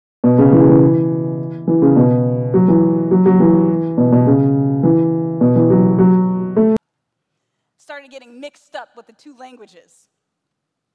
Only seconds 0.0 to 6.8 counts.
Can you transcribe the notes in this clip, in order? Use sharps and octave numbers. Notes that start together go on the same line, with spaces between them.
B2
C#3
E3
C#3
E3
E3
C#3
B2
F#3
E3
F#3
F#3
E3
B2
B2
C#3
E3
B2
E3
F#3
F#3
A3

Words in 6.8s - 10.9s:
Started getting mixed up with the two languages.